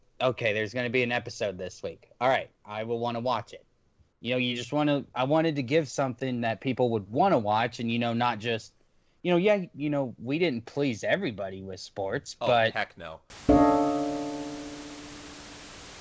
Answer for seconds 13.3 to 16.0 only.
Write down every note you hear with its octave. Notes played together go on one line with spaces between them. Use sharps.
C#4 D4 A4 C#5 D#5 F5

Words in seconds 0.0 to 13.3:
okay, there's going to be an episode this week. All right, I will want to watch it. You know, you just want to. I wanted to give something that people would want to watch, and you know, not just, you know, yeah, you know, we didn't please everybody with sports, Oh but heck no.